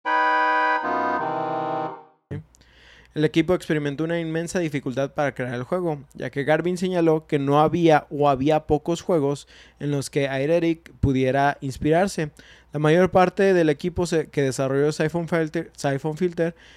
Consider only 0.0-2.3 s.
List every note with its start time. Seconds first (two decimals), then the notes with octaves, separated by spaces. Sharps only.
0.06 D#4 B4 C#5 G5 B5
0.83 F#2 B3 D#4 F4
1.19 C3 D#3 E3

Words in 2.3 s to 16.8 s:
El equipo experimentó una inmensa dificultad para crear el juego, ya que Garvin señaló que no había o había pocos juegos en los que Aeretic pudiera inspirarse. La mayor parte del equipo que desarrolló Filter, Siphon Filter